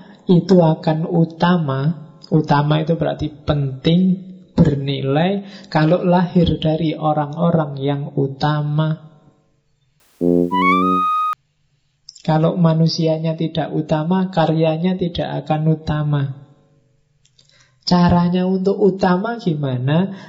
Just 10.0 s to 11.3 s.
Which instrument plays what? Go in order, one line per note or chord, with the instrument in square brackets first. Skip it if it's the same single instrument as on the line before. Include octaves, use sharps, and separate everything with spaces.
[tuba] F2
[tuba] F#2 [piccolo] B5
[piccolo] C#6
D6
D#6